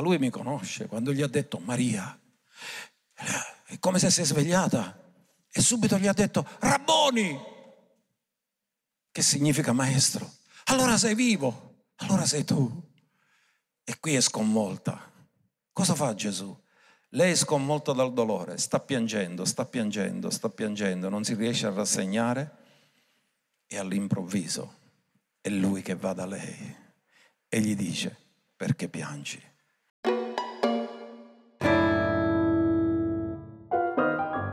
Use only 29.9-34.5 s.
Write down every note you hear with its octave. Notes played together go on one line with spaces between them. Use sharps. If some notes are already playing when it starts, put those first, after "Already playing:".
A#3 F#4 B4
B5
A#3 D5
C#2 F#2 A2 D4 E4
F4 F#4 B4 F5 F#5
D#3 B3 C5 D#5 D#6 F6
G5
G1 D6 G#6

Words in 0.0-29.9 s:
lui mi conosce, quando gli ha detto Maria, è come se si è svegliata e subito gli ha detto Rabboni, che significa maestro. Allora sei vivo, allora sei tu. E qui è sconvolta. Cosa fa Gesù? Lei è sconvolta dal dolore, sta piangendo, sta piangendo, sta piangendo, non si riesce a rassegnare e all'improvviso è lui che va da lei e gli dice perché piangi?